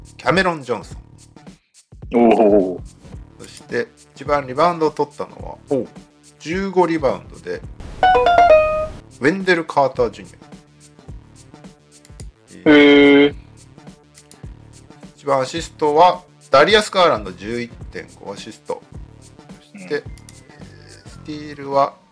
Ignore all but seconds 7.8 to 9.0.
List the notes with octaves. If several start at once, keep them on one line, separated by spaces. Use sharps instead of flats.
F#5
B4
F5
F5
D#5